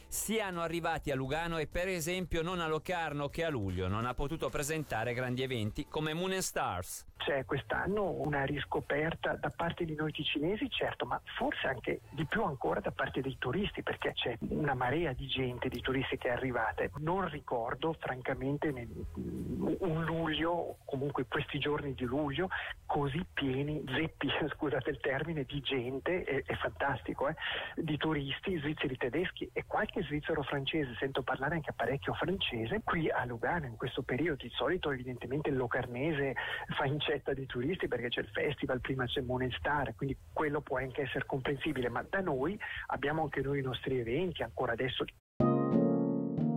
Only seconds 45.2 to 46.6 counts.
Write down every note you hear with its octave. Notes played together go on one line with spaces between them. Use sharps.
C#3 G#3 A#3 C4 F4 D#5
F3 A3 A#3 C#4
D#3 A#3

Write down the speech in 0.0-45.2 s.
siano arrivati a Lugano e per esempio non a Locarno che a luglio non ha potuto presentare grandi eventi come Moon and Stars c'è quest'anno una riscoperta da parte di noi ticinesi, certo, ma forse anche di più ancora da parte dei turisti, perché c'è una marea di gente, di turisti che è arrivata. Non ricordo, francamente, un luglio, comunque questi giorni di luglio, così pieni, zeppi, scusate il termine, di gente, è, è fantastico, eh? di turisti svizzeri tedeschi e qualche svizzero francese, sento parlare anche parecchio francese, qui a Lugano in questo periodo, di solito evidentemente il locarnese fa in incetta di turisti perché c'è il festival, prima c'è Moon Star, quindi quello può anche essere comprensibile, ma da noi abbiamo anche noi i nostri eventi, ancora adesso